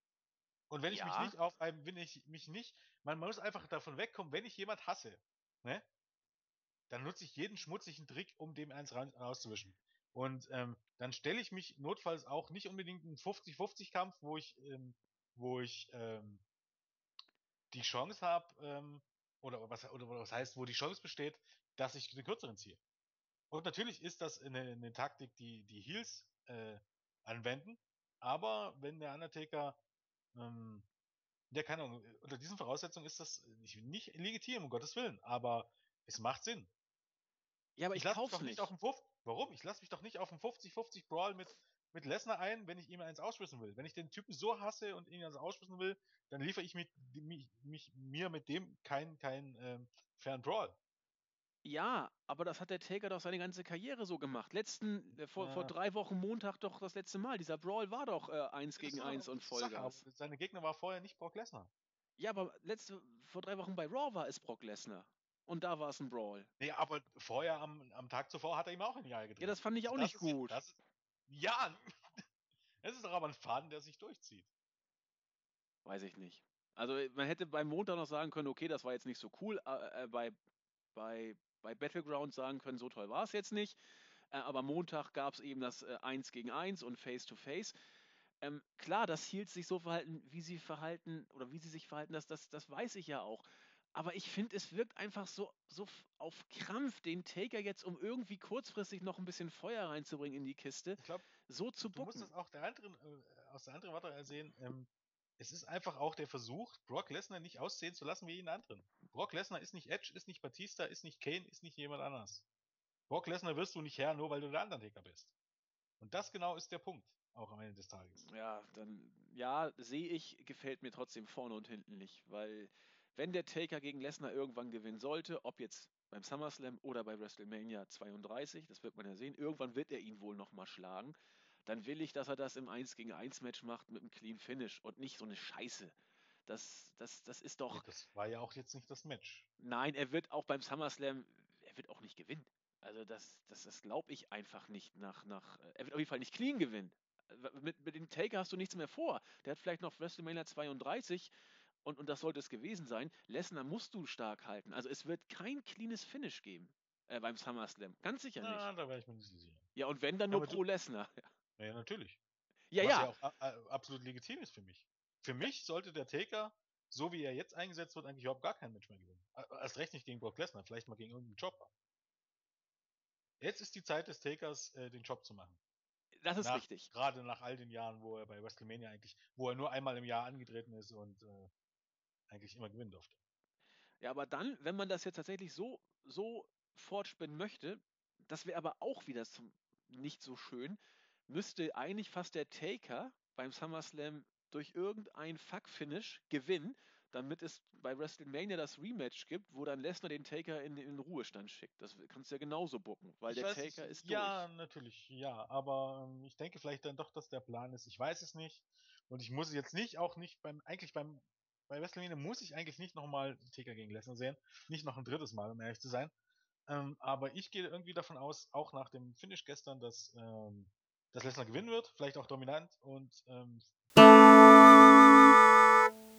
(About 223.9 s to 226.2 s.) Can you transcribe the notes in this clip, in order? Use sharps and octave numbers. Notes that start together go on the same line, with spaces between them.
A3 C#4 A4 B4 D6